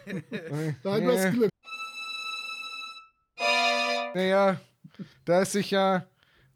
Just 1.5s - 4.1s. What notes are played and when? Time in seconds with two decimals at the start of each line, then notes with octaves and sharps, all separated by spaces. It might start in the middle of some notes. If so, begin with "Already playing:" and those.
1.68 E6
3.41 B3 D5 F5 B5 D#6 F6